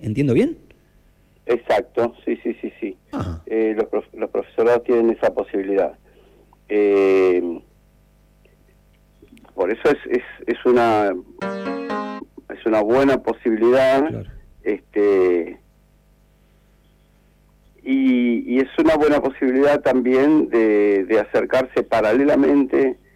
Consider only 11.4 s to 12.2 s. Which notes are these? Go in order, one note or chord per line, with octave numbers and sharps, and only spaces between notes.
G3 A#3
A#3 C#4
G#3 C4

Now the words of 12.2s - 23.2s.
es una buena posibilidad este y, es una buena posibilidad también de, acercarse paralelamente